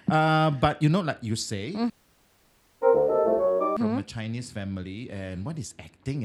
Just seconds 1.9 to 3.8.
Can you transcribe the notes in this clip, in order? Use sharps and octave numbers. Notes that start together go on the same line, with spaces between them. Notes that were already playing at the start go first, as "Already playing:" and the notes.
C4 A#4
D2
C3 A#3 A4 D#5
C2 F3 A3
F#2 C#5
G3 D#4 D6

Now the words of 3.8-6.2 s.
from a Chinese family, and what is acting?